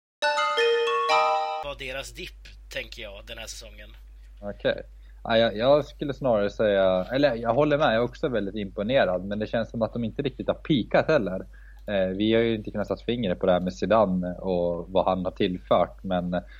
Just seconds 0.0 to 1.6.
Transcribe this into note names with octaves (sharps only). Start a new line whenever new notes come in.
D5 A5 F#6
D#6 F6 C7 F#7
A#4 A6 A#6 D#7 G7
C#6 E7
D#5 G5 A5 B5 D#6 E6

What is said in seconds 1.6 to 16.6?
var deras dipp, tänker jag, den här säsongen. Okej. Okay. Ja, jag, jag, skulle snarare säga, eller jag håller med, jag är också väldigt imponerad. Men det känns som att de inte riktigt har pikat heller. Uh, vi har ju inte kunnat sätta fingret på det här med Zidane och vad han har tillfört. Men